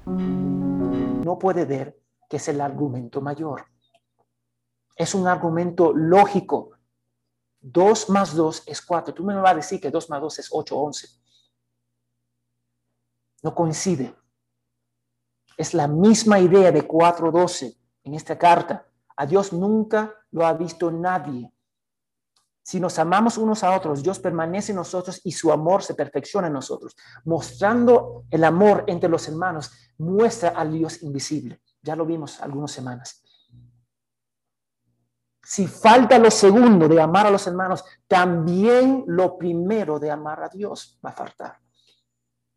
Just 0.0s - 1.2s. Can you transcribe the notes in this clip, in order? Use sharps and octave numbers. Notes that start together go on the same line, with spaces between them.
F#3
C#3
C#3
C#4
B2
G#3